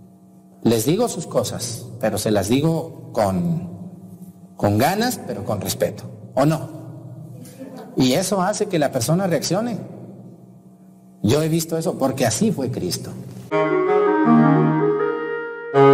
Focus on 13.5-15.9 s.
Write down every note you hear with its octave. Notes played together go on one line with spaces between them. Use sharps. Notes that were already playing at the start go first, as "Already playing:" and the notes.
D#3 G#4
D#4
F#4
F#3 G#4
D#4
D#3 A#3
C#4
F#4
D#4
G#4
A#4
C#3